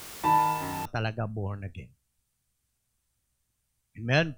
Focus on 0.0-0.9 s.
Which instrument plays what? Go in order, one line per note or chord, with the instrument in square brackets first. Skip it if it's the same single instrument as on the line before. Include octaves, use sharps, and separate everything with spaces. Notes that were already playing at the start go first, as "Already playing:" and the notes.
[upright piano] D#3 A5 B5
F#2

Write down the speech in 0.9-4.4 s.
talaga born again. Amen?